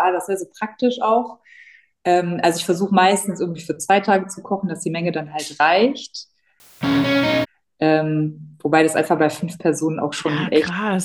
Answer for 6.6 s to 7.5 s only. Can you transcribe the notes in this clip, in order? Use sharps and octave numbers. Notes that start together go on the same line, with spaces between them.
E2 B2 C#4
C#4
B2 D#4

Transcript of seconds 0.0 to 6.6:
ah, das wäre so praktisch auch. Ähm, also ich versuche meistens irgendwie für zwei Tage zu kochen, dass die Menge dann halt reicht.